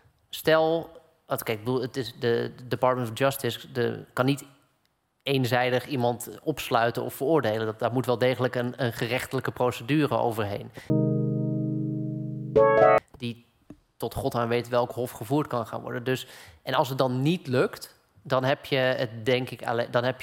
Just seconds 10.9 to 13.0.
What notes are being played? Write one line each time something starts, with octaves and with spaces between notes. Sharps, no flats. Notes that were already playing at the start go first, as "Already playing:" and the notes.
Already playing: C3 D#3 G#3 D#4
A4 C#5
E5
D#5 F#5